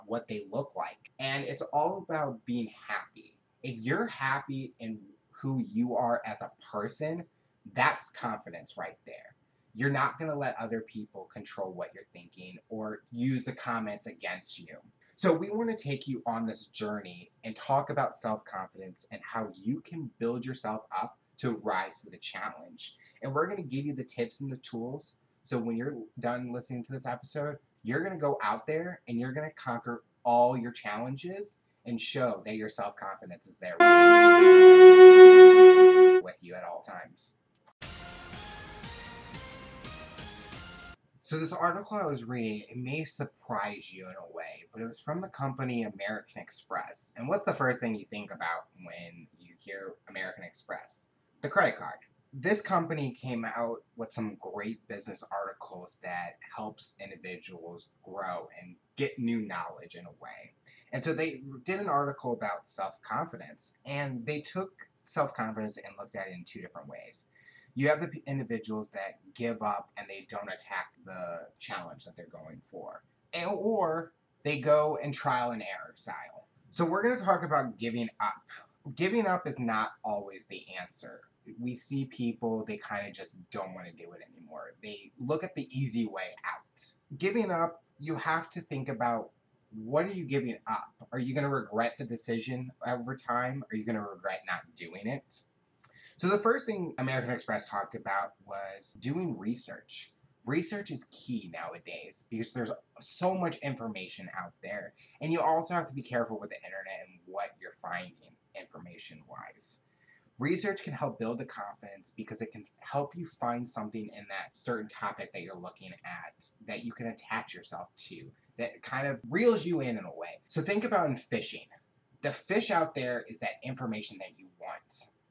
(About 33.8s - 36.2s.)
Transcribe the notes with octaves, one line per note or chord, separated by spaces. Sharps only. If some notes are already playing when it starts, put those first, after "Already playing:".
Already playing: F4
F#4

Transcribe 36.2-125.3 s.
with you at all times. So this article I was reading, it may surprise you in a way, but it was from the company American Express. And what's the first thing you think about when you hear American Express? The credit card. This company came out with some great business articles that helps individuals grow and get new knowledge in a way. And so they did an article about self-confidence and they took self-confidence and looked at it in two different ways you have the individuals that give up and they don't attack the challenge that they're going for. And, or they go in trial and error style. So we're going to talk about giving up. Giving up is not always the answer. We see people, they kind of just don't want to do it anymore. They look at the easy way out. Giving up, you have to think about what are you giving up? Are you going to regret the decision over time? Are you going to regret not doing it? So the first thing American Express talked about was doing research. Research is key nowadays because there's so much information out there. And you also have to be careful with the internet and what you're finding information wise. Research can help build the confidence because it can help you find something in that certain topic that you're looking at that you can attach yourself to that kind of reels you in in a way. So think about in fishing. The fish out there is that information that you want